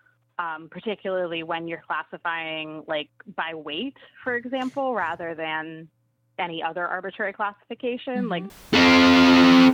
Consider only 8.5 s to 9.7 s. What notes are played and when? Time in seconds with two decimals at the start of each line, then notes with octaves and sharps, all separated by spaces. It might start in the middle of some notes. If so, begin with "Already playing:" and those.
8.74 C4 A4